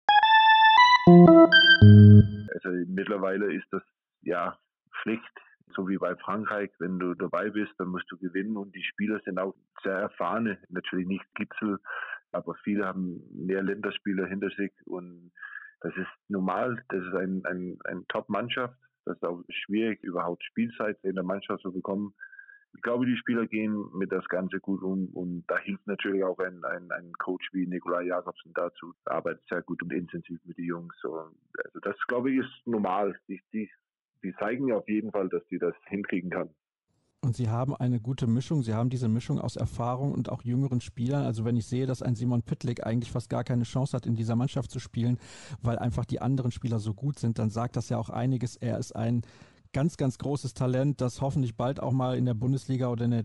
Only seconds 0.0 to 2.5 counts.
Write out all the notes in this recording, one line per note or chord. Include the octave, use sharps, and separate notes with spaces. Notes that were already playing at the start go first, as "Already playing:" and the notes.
G#5
A5
B5
F3
E4
G6
G#2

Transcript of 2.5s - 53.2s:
Also mittlerweile ist das ja Pflicht, so wie bei Frankreich. Wenn du dabei bist, dann musst du gewinnen und die Spieler sind auch sehr erfahrene. Natürlich nicht Gitzel, aber viele haben mehr Länderspieler hinter sich und das ist normal. Das ist ein, ein, ein Top-Mannschaft. Das ist auch schwierig, überhaupt Spielzeit in der Mannschaft zu bekommen ich glaube, die Spieler gehen mit das Ganze gut um und da hilft natürlich auch ein, ein, ein Coach wie Nikolai Jakobsen dazu. Arbeitet sehr gut und intensiv mit den Jungs. Also das, glaube ich, ist normal. Die, die, die zeigen ja auf jeden Fall, dass sie das hinkriegen kann. Und sie haben eine gute Mischung. Sie haben diese Mischung aus Erfahrung und auch jüngeren Spielern. Also wenn ich sehe, dass ein Simon Pitlick eigentlich fast gar keine Chance hat, in dieser Mannschaft zu spielen, weil einfach die anderen Spieler so gut sind, dann sagt das ja auch einiges. Er ist ein ganz, ganz großes Talent, das hoffentlich bald auch mal in der Bundesliga oder in der